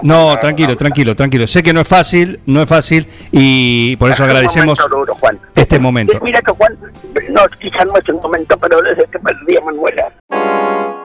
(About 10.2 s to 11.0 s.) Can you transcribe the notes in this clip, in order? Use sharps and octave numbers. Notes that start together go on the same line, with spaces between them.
G3 G#3 B3 C#4 D4 F4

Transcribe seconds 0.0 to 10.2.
No, tranquilo, tranquilo, tranquilo. Sé que no es fácil, no es fácil y por eso agradecemos momento duro, Juan. este momento. Sí, mira que Juan, no, quizás no es un momento, pero desde que perdí a Manuela,